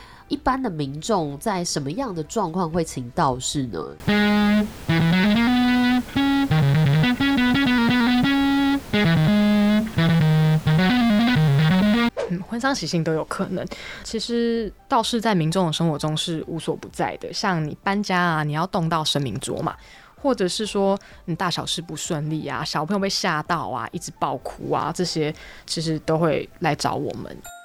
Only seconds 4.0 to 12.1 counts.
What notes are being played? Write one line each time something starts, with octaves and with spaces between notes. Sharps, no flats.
G#3
E3
E3
F#3
G#3
A#3
B3
C#4
D#3
C#3
D#3
C#3
D#3
B3
C#4
B3
C#4
B3
A#3
B3
A#3
B3
C#4
G#3
E3
D#3
G#3
E3
E3
D#3
D#3
F#3
B3
A#3
G#3
A#3
B3
D#3
C#3
D#3
F#3
G#3
A#3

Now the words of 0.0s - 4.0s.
一般的民众在什么样的状况会请道士呢？